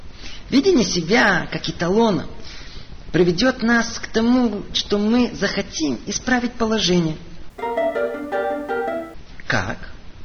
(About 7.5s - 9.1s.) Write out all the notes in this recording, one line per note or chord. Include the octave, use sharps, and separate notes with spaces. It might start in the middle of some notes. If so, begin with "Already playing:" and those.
G4 A#4 F5
D4 E5
G4 A#4 D5
D4
G4 A#4 D5
D4
G4 A#4
E4 E5